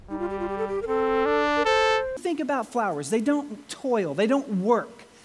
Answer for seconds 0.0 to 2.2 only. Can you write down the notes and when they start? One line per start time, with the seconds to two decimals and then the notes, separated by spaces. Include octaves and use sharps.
0.10 G3 D#4
0.19 F4
0.30 G4
0.40 F4
0.49 G4
0.58 A4
0.68 G4
0.82 A#4
0.88 C4 A4
1.25 D4
1.57 A#4
1.65 A4 C5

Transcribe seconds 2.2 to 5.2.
think about flowers, they don't toil, they don't work,